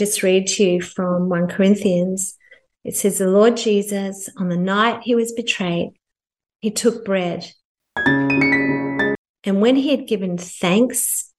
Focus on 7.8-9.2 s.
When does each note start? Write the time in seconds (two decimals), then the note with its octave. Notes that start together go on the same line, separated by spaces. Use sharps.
7.97 G#6
8.06 C#3 A6
8.30 D#7
8.37 C#3 C#7
8.52 B6
8.68 C#3
8.99 G#3 A6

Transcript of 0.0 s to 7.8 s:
just read to you from 1 Corinthians. It says, The Lord Jesus, on the night he was betrayed, he took bread.